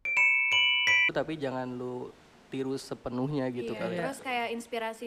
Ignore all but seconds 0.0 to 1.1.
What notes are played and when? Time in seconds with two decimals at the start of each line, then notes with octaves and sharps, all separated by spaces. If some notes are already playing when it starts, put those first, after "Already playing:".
0.05 D7
0.17 B5 C#7 E7
0.52 B5 D7 F#7
0.87 B5 B6 D7